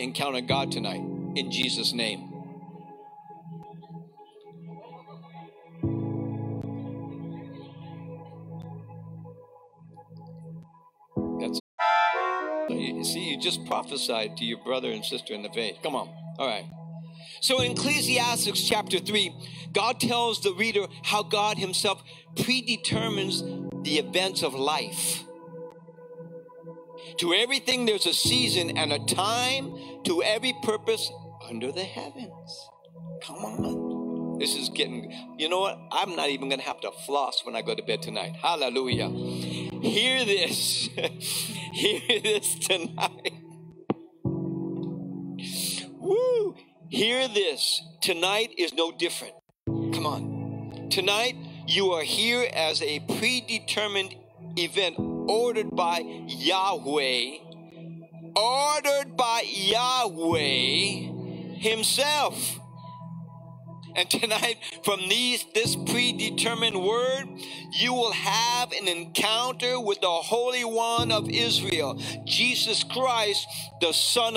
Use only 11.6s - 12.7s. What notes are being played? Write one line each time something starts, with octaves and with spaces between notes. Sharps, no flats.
E5 F5 G5 A5 B5
F#4 A#4 C5
D#4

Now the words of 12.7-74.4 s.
all you see, you just prophesied to your brother and sister in the faith. Come on. All right. So in Ecclesiastes chapter 3, God tells the reader how God Himself predetermines the events of life. To everything, there's a season and a time to every purpose under the heavens. Come on. This is getting, you know what? I'm not even going to have to floss when I go to bed tonight. Hallelujah. Hear this. Hear this tonight. Woo. Hear this. Tonight is no different. Come on. Tonight, you are here as a predetermined event ordered by Yahweh, ordered by Yahweh Himself. And tonight, from these this predetermined word, you will have an encounter with the Holy One of Israel, Jesus Christ, the Son